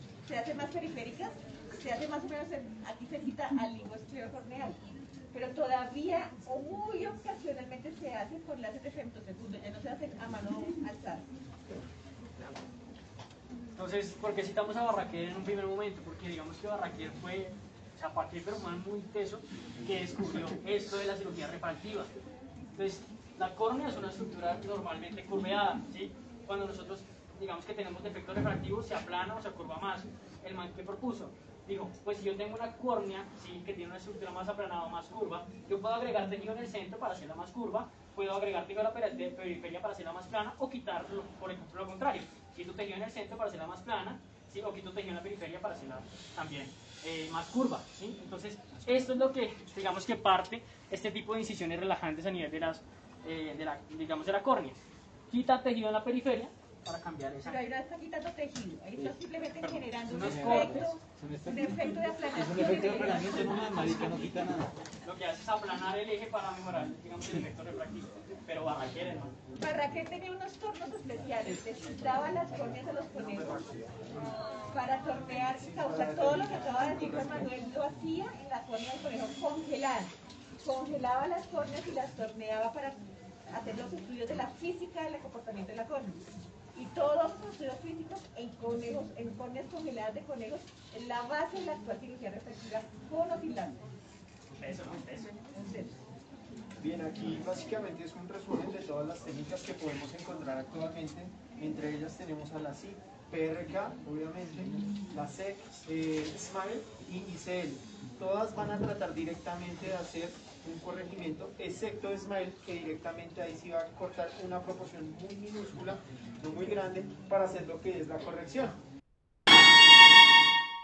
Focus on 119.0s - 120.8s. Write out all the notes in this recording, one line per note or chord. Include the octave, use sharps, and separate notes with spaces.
A#5 C#6